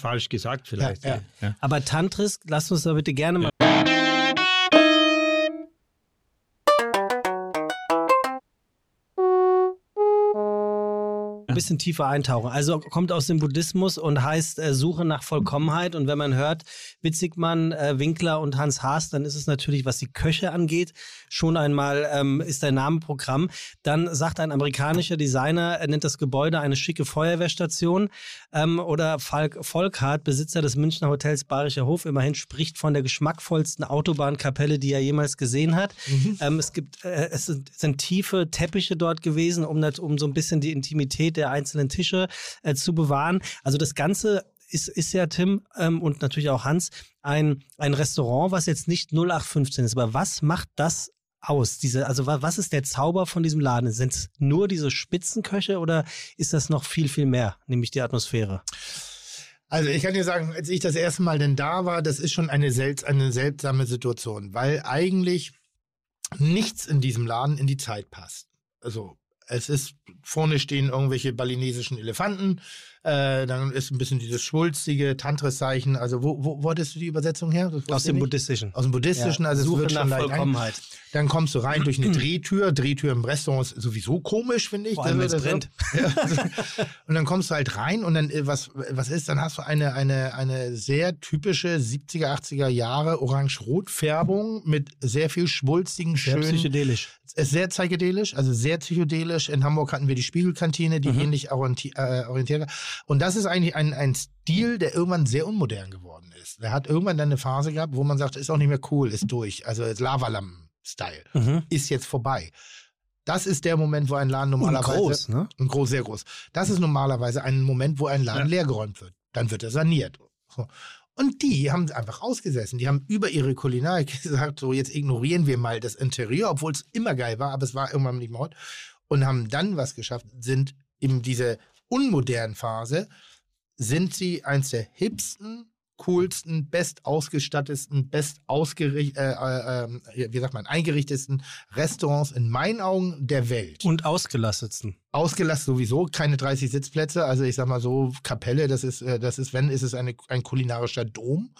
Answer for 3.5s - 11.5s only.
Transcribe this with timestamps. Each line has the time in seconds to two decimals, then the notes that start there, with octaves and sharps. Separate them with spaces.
3.61 C2 A2 E3 D#4
3.86 C4
4.37 F#4
4.72 D#4 E4 D#5
6.67 D5
6.79 A#3
6.94 G3
7.10 B3
7.25 F#3
7.54 D#3
7.70 F#5
7.90 E3
8.09 C5
8.24 C4
9.18 F#4
9.97 G#4
10.35 G#3